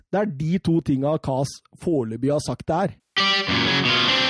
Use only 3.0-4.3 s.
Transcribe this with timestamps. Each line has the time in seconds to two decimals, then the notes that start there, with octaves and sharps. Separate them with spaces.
3.18 G4 D5
3.48 F#2 A#2
3.67 C#3 F#3
3.85 B2 F4
4.08 C4 D4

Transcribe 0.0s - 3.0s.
Det er de to tinga KAS foreløpig har sagt det er.